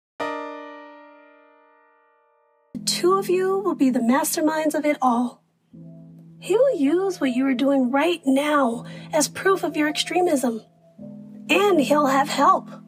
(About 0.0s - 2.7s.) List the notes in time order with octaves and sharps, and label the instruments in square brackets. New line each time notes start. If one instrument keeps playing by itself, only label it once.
[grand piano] D4 A#4 D#5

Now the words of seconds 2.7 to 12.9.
two of you will be the masterminds of it all. He will use what you are doing right now as proof of your extremism. And he'll have help.